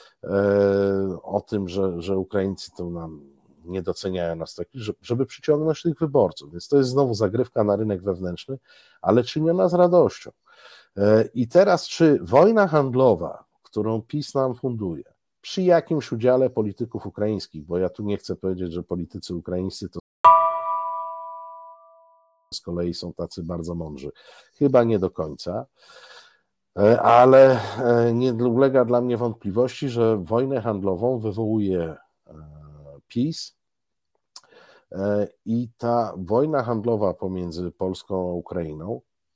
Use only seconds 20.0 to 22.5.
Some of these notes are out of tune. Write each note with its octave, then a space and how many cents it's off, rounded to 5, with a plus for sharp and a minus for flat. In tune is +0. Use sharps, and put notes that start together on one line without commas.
E5 +0 B5 +0 D6 +0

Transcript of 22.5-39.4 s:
z kolei są tacy bardzo mądrzy. Chyba nie do końca, e, ale e, nie ulega dla mnie wątpliwości, że wojnę handlową wywołuje PiS i ta wojna handlowa pomiędzy Polską a Ukrainą